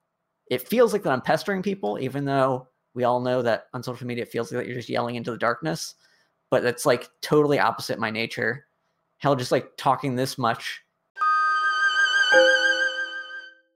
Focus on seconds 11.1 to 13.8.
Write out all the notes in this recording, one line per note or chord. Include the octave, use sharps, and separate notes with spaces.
D#6 G6
E4 C5 G#5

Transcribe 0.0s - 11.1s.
it feels like that I'm pestering people, even though we all know that on social media it feels like you're just yelling into the darkness. But it's like totally opposite my nature. Hell, just like talking this much